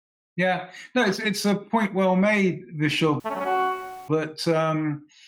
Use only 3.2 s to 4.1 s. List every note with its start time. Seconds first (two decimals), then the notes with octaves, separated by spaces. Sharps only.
3.25 A3
3.30 C#4
3.35 F#3
3.40 C#4
3.45 F#4